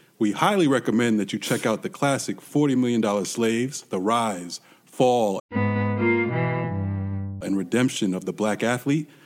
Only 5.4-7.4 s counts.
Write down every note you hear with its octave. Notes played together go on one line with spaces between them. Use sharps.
G#2 B3
A#3 F4
B2 E3
G2